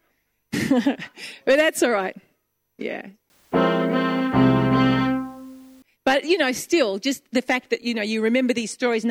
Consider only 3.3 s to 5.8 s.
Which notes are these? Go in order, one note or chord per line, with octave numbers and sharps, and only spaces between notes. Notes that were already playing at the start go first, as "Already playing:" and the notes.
F3 G#3 C4 E4 A#4 C#5
C4
C2 C3 F3 G#3 C4 E4
C4